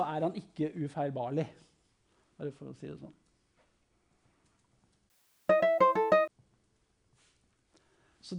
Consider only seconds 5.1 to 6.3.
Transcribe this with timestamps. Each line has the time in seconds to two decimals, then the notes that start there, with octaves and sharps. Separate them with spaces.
5.49 D#5
5.62 E5
5.80 C5
5.95 A4
6.12 D#5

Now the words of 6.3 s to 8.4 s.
Så